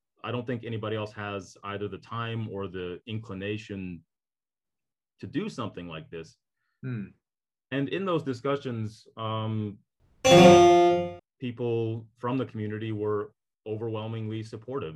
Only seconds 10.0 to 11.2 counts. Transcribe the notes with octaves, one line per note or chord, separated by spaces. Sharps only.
C4
F3
F#3
F3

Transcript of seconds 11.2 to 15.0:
people from the community were overwhelmingly supportive.